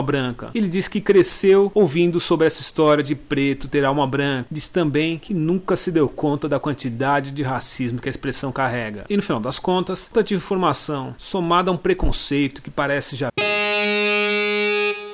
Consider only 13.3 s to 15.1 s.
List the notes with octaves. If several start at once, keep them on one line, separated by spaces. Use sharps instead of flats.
G#4 D#5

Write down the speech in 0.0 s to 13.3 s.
branca. Ele diz que cresceu ouvindo sobre essa história de preto ter alma branca. Diz também que nunca se deu conta da quantidade de racismo que a expressão carrega. E no final das contas, tanta informação somada a um preconceito preconceito que parece já